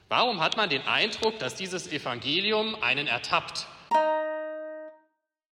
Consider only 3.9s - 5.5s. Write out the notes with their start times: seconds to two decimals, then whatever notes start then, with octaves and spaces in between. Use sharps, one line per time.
3.91 D#4 A#5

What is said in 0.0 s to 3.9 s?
Warum hat man den Eindruck, dass dieses Evangelium einen ertappt?